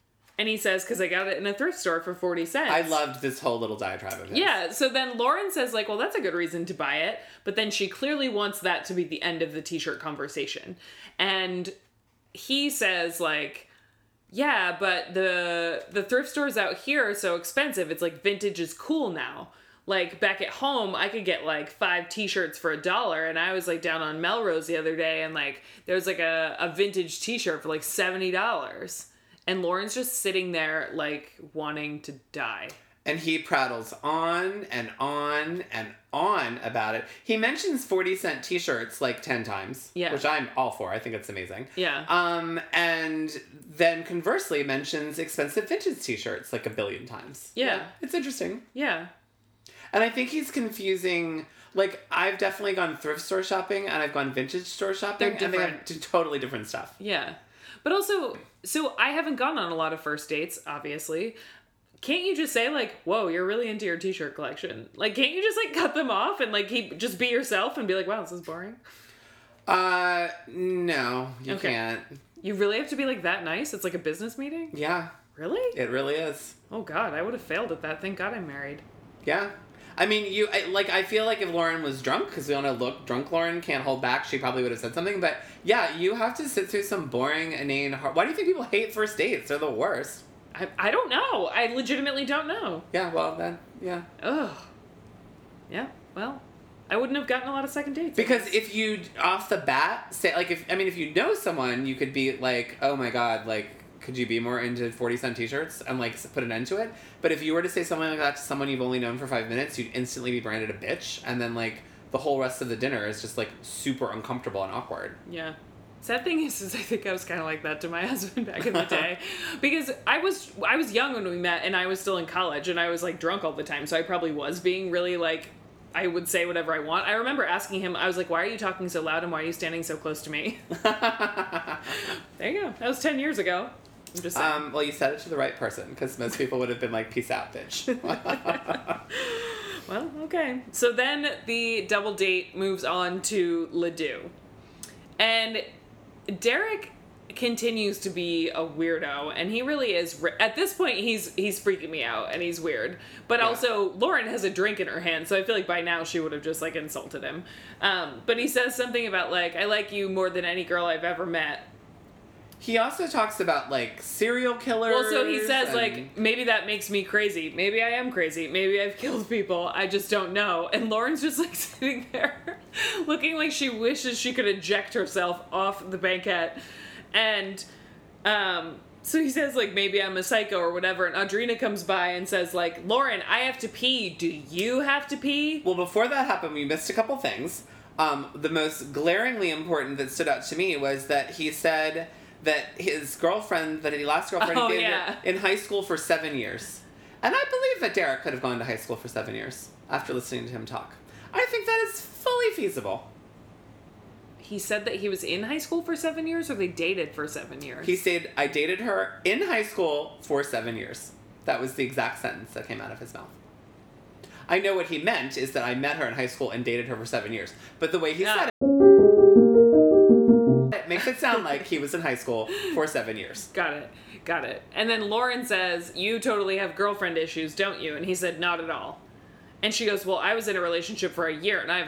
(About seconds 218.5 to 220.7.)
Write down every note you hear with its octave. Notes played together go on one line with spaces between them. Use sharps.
C#4
G4
G#3
G4
A#3
A#4
D#4
G4
A#3
A#3
C3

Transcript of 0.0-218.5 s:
And he says, Because I got it in a thrift store for 40 cents. I loved this whole little diatribe of his. Yeah, so then Lauren says, like, well, that's a good reason to buy it. But then she clearly wants that to be the end of the t shirt conversation. And he says, like, yeah, but the the thrift stores out here are so expensive. It's like vintage is cool now. Like back at home, I could get like five t-shirts for a dollar, and I was like down on Melrose the other day, and like there was like a, a vintage t-shirt for like seventy dollars, and Lauren's just sitting there like wanting to die. And he prattles on and on and on about it. He mentions 40 cent t shirts like 10 times. Yeah. Which I'm all for. I think it's amazing. Yeah. Um, and then conversely mentions expensive vintage t shirts like a billion times. Yeah. It's interesting. Yeah. And I think he's confusing. Like I've definitely gone thrift store shopping and I've gone vintage store shopping, and they have different. totally different stuff. Yeah. But also, so I haven't gone on a lot of first dates, obviously. Can't you just say like, "Whoa, you're really into your t-shirt collection"? Like, can't you just like cut them off and like keep just be yourself and be like, "Wow, this is boring." Uh, no, you Okay. can't. You really have to be like that nice? It's like a business meeting? Yeah, Really? it really is. Oh god, I would have failed at that. Thank God I'm married. Yeah. I mean, you I, like. I feel like if Lauren was drunk, because we all know, look, drunk Lauren can't hold back. She probably would have said something. But yeah, you have to sit through some boring, inane. Hard, why do you think people hate first dates? They're the worst. I, I don't know. I legitimately don't know. Yeah. Well, then, yeah. Ugh. Yeah. Well, I wouldn't have gotten a lot of second dates. Because if you off the bat say like if I mean if you know someone, you could be like, oh my god, like could you be more into forty cent t-shirts and like put an end to it? But if you were to say something like that to someone you've only known for five minutes, you'd instantly be branded a bitch, and then like the whole rest of the dinner is just like super uncomfortable and awkward. Yeah. Sad thing is, is I think I was kind of like that to my husband back in the day, because I was I was young when we met, and I was still in college, and I was like drunk all the time, so I probably was being really like, I would say whatever I want. I remember asking him, I was like, "Why are you talking so loud, and why are you standing so close to me?" there you go. That was ten years ago. I'm just saying. Um, well, you said it to the right person because most people would have been like, "Peace out, bitch." Well, okay. So then the double date moves on to Les Deux. And Derek continues to be a weirdo and he really is at this point he's he's freaking me out and he's weird but Yeah. also lauren has a drink in her hand so i feel like by now she would have just like insulted him um, but he says something about like i like you more than any girl i've ever met He also talks about like serial killers. well so he says and- like maybe that makes me crazy. Maybe i am crazy. Maybe i've killed people. I just don't know. And lauren's just like sitting there looking like she wishes she could eject herself off the banquette. And um so he says like maybe i'm a psycho or whatever. And audrina comes by and says like lauren i have to pee. Do you have to pee? Well, before that happened, we missed a couple things. Um, the most glaringly important that stood out to me was that he said that his girlfriend, that he last girlfriend, Oh, he dated yeah. in high school for seven years. And I believe that Derek could have gone to high school for seven years after listening to him talk. I think that is fully feasible. he said that he was in high school for seven years or they dated for seven years He said, I dated her in high school for seven years. That was the exact sentence that came out of his mouth. I know what he meant is that I met her in high school and dated her for seven years. But the way he said Ah.